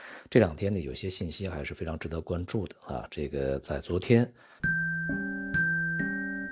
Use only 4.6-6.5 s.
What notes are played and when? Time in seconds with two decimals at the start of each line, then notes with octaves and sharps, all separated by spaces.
4.64 E3 G6
5.09 G3 C#4
5.54 E3 G6
5.99 G3 C#4 A#6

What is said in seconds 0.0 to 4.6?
这两天呢，有些信息还是非常值得关注的啊。这个在昨天，